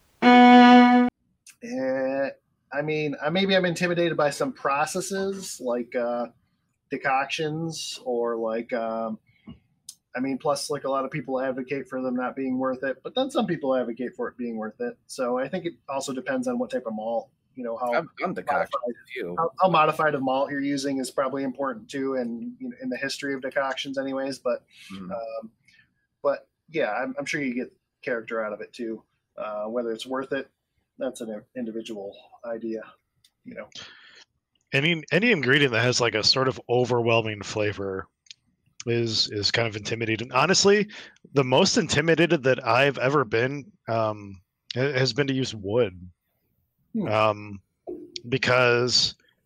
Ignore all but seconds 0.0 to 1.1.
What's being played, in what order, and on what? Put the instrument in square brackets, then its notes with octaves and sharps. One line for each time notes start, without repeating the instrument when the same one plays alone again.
[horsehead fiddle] B3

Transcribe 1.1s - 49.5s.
eh, I mean, I maybe I'm intimidated by some processes like uh, decoctions or like. Um, I mean, plus, like a lot of people advocate for them not being worth it, but then some people advocate for it being worth it. So I think it also depends on what type of malt. You know how decoction with you. how, how modified of malt you're using is probably important too, and you know, in the history of decoctions, anyways. But Mm. um, but yeah, I'm, I'm sure you get character out of it too. Uh, whether it's worth it, that's an individual idea. You know, Any any ingredient that has like a sort of overwhelming flavor is is kind of intimidating. Honestly, the most intimidated that I've ever been um, has been to use wood, Hmm. um, because